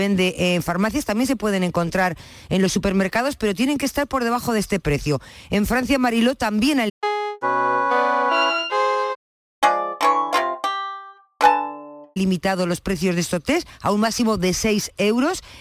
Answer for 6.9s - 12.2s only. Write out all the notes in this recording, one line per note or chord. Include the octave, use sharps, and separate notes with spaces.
G#4
B2 C#4 B4
B3 D5
E4 F6
G#4 C5
F3 G#3 G#4 D5
D3 E3 C#5
C3 A#3 F4 F5
G4
D3 B4 G#5 A5